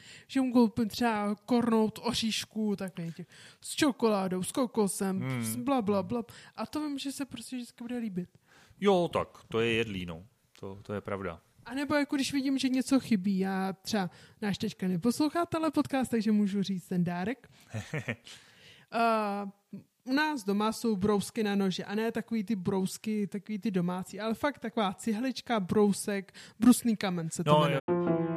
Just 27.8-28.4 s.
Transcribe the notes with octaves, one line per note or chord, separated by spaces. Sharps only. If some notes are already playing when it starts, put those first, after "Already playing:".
F3
E3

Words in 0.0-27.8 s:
že mu koupím třeba kornout oříšku, takhle těch, s čokoládou, s kokosem, hmm. bla, bla, bla. A to vím, že se prostě vždycky bude líbit. Jo, tak, to je jedlí, no. To, to je pravda. A nebo jako když vidím, že něco chybí, já třeba náš teďka neposlouchá tenhle podcast, takže můžu říct ten dárek. uh, u nás doma jsou brousky na nože a ne takový ty brousky, takový ty domácí, ale fakt taková cihlička, brousek, brusný kamen se to no, jmenuje.